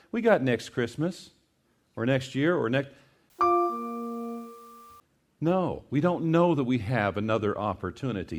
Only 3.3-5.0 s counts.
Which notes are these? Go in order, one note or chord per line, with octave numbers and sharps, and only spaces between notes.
F4 D6
A#3